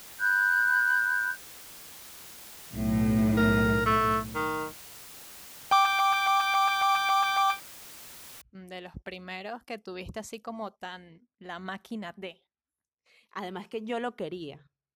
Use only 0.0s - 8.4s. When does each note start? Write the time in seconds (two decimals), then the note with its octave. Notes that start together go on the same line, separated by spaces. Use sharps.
0.20 B5 F#6 G6
2.72 B1 A2
3.37 A#4
3.86 A3
4.35 D#3
5.71 G5 D6